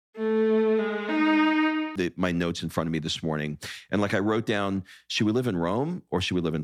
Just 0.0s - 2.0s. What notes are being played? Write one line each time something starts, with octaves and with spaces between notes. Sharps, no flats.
A3
G#3
D#4